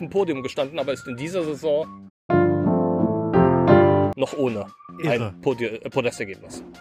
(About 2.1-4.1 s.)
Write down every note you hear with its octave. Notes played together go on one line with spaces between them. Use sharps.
G2 D3 F3 F4
G2 F3 A3 C4
A2 E3 A3
F2 C3 F3 G4
G2 D3 G3 F4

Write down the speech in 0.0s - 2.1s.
dem Podium gestanden, aber ist in dieser Saison